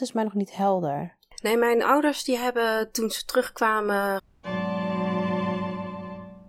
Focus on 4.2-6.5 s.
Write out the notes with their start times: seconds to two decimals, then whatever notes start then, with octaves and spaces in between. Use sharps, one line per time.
4.43 G#2 B2 F#3 D5 A5 C6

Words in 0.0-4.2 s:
is mij nog niet helder. Nee, mijn ouders die hebben toen ze terugkwamen